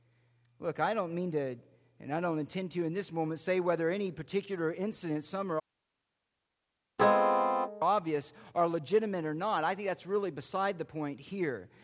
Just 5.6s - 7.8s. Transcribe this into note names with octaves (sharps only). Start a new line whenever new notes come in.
G#3 B3 C4 F4 G#4 A4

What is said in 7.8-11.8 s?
obvious, are legitimate or not. I think that's really beside the point here.